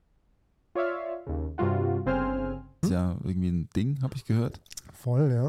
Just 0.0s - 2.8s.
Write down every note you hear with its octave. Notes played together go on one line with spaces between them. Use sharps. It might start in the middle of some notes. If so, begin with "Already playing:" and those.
F4 C#5 D5 E5 F5
D#2 C#3
G2 C3 G3 F4 F#4
G1 C#3 C4 C5 G#5 F6